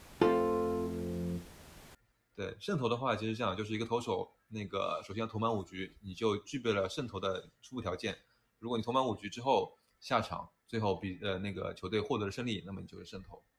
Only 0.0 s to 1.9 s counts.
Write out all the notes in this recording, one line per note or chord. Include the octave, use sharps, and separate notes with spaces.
F2 F3 A3 C4 F4 A4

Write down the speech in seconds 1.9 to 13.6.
对胜投的话，其实这样就是一个投手，那个首先要投满五局，你就具备了胜投的初步条件。如果你投满五局之后下场，最后比呃那个球队获得了胜利，那么你就是胜投。